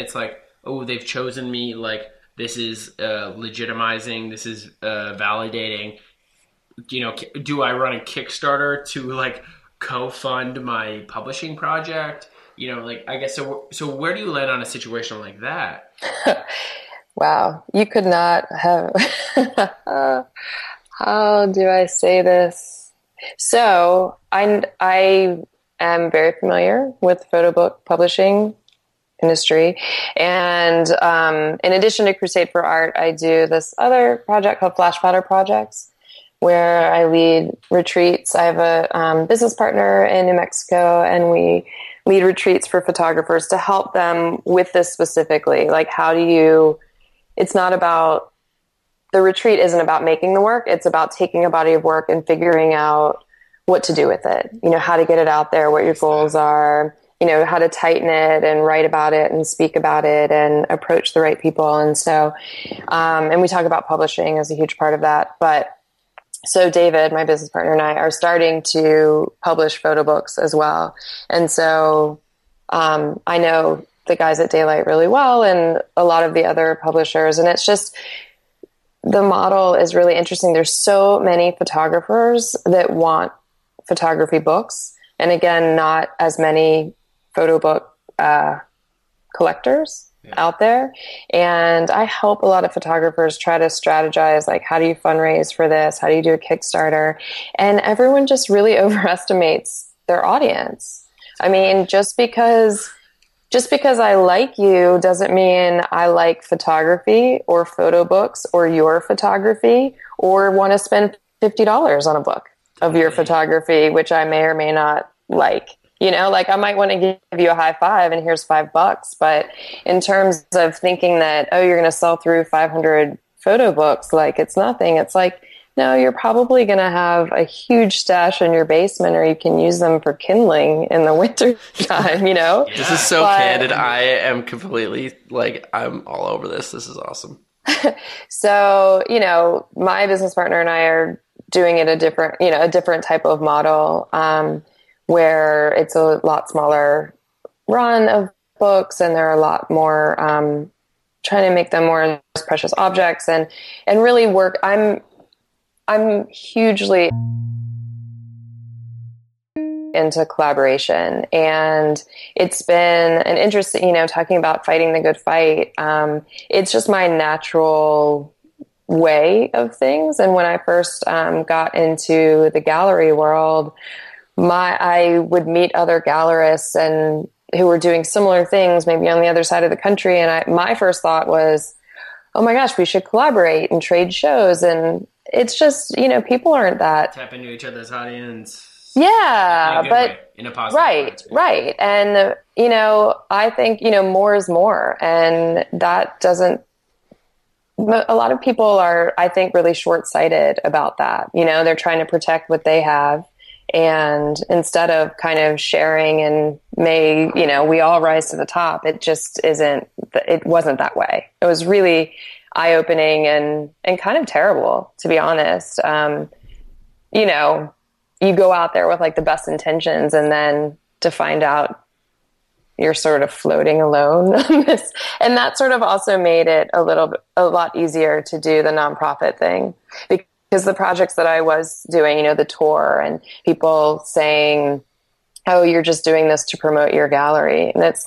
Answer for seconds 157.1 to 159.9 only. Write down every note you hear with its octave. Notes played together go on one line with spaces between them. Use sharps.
A#2
D#4